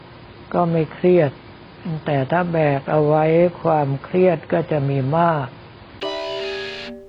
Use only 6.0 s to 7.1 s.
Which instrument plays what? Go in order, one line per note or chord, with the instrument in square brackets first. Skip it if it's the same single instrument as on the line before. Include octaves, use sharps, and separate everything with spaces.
[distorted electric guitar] B1 B5 [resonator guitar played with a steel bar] D#4 E5 [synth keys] G4 D5
[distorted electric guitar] A#3 G#4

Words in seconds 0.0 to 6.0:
ก็ไม่เครียดแต่ถ้าแบกเอาไว้ความเครียดก็จะมีมาก